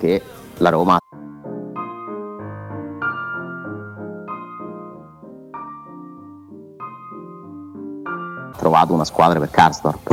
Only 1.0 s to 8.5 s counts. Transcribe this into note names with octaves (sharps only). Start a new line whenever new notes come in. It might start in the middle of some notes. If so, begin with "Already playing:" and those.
Already playing: C6
D2
C3 F3 G#3 D4
A#2 C6 D#6
G#3 D#4
G#1
G2 D#3 A#3 D4
F1 D6 F6
F2 C3
G#2
F3 G#3 D#4
A#1 C6 D#6
A#2 F3 G#3 D#4
D#2
D#3 G3 C4 D#4
D2 A#5 D6
D3 F3 C4
G2
D#3 G3
F1 C6 D#6
F2 D#3 G3
G2
D3 G3
F2 D6 F6
C3